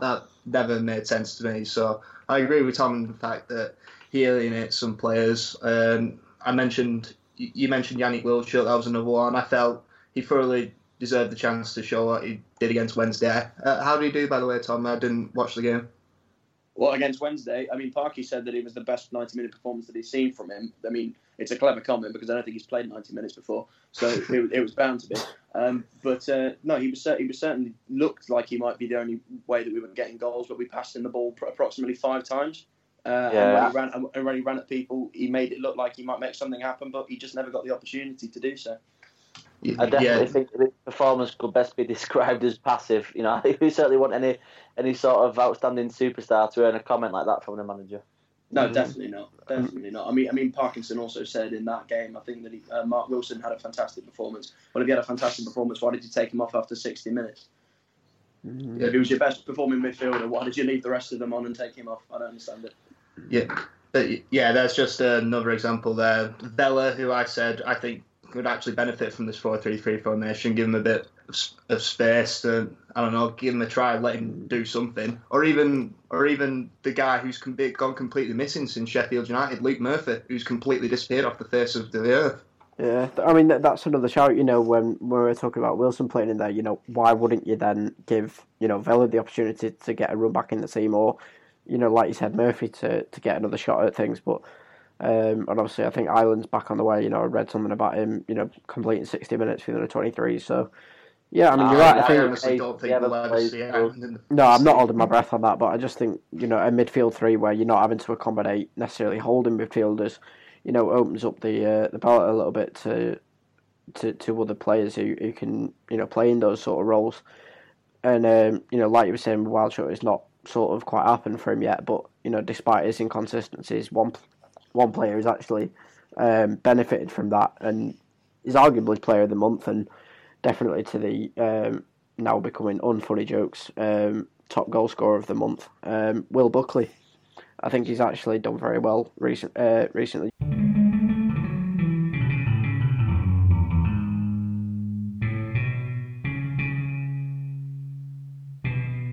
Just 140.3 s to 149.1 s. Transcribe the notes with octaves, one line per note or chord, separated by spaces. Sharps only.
D3
A3
G#3
G#3
A3
A3
D3
E3
F#3
E3
C#3
B2
C#3
A2
C#3
B2
A2
E2
F#2
E2
E2
G#2
A2
B2
C#3
C#3
B2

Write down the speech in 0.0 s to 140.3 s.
That never made sense to me. So I agree with Tom in the fact that he alienates some players. Um, I mentioned you mentioned Yanic Wildschut, that was another one. I felt he thoroughly deserved the chance to show what he did against Wednesday. Uh, how did he do, by the way, Tom? I didn't watch the game. Well, against Wednesday, I mean, Parky said that it was the best 90 minute performance that he's seen from him. I mean, it's a clever comment because I don't think he's played 90 minutes before, so it, it was bound to be. Um, but uh, no, he was he was certainly looked like he might be the only way that we were getting goals, but we passed him the ball pr- approximately five times. Uh, Yeah. and when he ran and when he ran at people, he made it look like he might make something happen, but he just never got the opportunity to do so. I definitely yeah, think that his performance could best be described as passive. You know, we certainly want any any sort of outstanding superstar to earn a comment like that from the manager. No, Mhm. definitely not. Definitely not. I mean, I mean, Parkinson also said in that game, I think that he, uh, Mark Wilson had a fantastic performance. Well, if he had a fantastic performance, why did you take him off after 60 minutes? Mm, If he was your best performing midfielder, why did you leave the rest of them on and take him off? I don't understand it. yeah, but yeah. That's just another example there. Vela, who I said I think could actually benefit from this four-three-three formation, give him a bit of, space to I don't know, give him a try, let him do something, or even or even the guy who's gone completely missing since Sheffield United, Luke Murphy, who's completely disappeared off the face of the earth. Yeah, I mean that, that's another shout. You know, when, when we were talking about Wilson playing in there, you know, why wouldn't you then give you know Vela the opportunity to get a run back in the team, or you know, like you said, Murphy to, to get another shot at things. But um, and obviously, I think Ireland's back on the way. You know, I read something about him. You know, completing sixty minutes for the twenty three. So yeah, I mean, you're right. I I, think honestly don't think we'll ever see Ireland in the No, I'm not holding my breath on that, but I just think you know a midfield three where you're not having to accommodate necessarily holding midfielders, you know, opens up the uh, the palette a little bit to to to other players who, who can you know play in those sort of roles. And um, you know, like you were saying, Wildschut is not sort of quite happened for him yet, but you know, despite his inconsistencies, one one player has actually um, benefited from that and is arguably player of the month and definitely to the um, now becoming unfunny jokes um, top goal scorer of the month, um, Will Buckley. I think he's actually done very well recent, uh, recently.